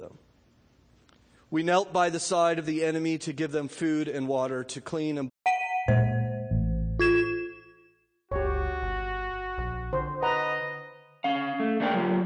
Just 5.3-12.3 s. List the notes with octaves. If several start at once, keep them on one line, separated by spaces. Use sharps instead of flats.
F#5 B6 D#7
A#2 G#3 C5
A1
F4 G#6 E7
F#1 C#2 F#4 G4 C#5
G1
A#1
D3 C5
B4 D#5 F#5 A#5
C#4 F5
A3
A3 A#3 D4 G#4 A#4 G5
F#3 F4 G4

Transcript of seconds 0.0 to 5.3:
them. We knelt by the side of the enemy to give them food and water, to clean and